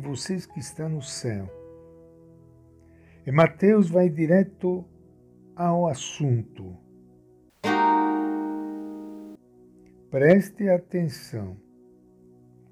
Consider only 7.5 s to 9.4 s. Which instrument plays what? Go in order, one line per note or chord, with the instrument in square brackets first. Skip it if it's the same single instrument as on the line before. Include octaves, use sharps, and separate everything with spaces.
[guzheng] G#3 A#3 D#4 F#4 G4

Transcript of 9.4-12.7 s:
Preste atenção.